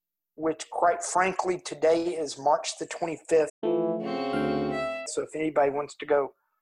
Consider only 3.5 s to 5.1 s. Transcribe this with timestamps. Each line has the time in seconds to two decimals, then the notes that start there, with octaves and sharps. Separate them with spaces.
3.63 E3 F3 A3
4.01 C#3 C4 F#4
4.33 D2 F5 G5
4.71 E5